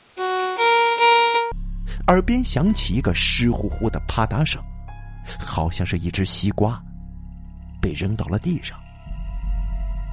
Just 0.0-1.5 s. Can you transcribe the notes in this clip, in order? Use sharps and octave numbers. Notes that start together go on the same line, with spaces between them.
F#4
A#4
A#4